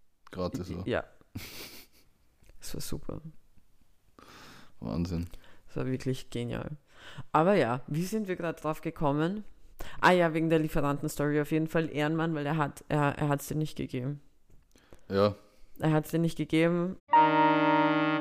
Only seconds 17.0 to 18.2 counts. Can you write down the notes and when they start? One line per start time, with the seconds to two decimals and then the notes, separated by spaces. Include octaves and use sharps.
17.13 D#3 D4 A#5